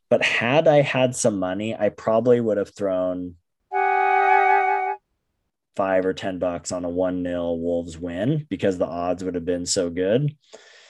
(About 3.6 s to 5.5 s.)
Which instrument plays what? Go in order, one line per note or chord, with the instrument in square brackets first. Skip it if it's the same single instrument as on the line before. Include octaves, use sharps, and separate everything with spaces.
[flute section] G4 D#5 F#5 G#5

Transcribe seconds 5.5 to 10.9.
five or 10 bucks on a 1 0 Wolves win because the odds would have been so good.